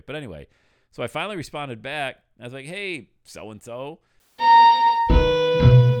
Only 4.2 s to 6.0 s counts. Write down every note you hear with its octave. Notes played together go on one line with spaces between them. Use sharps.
A#5
D#3 B4
B2 A3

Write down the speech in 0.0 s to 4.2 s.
But anyway, so I finally responded back. I was like, "Hey, so and so,